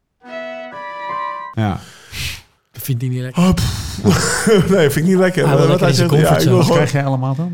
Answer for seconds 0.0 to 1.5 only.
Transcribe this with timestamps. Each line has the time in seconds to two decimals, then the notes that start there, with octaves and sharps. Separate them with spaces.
0.23 B3 E5 F#5
0.72 D5 B5 G#6
1.09 C6 G6